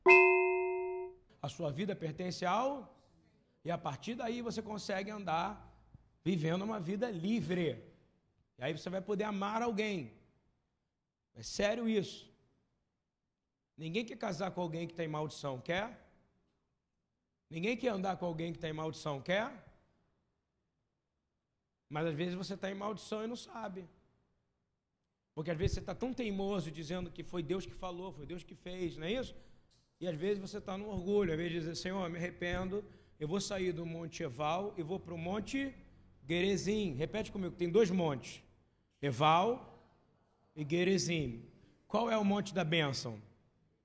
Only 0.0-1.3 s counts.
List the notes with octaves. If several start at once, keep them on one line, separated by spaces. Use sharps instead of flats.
F#4 F5 A#5 C7 D#7 E7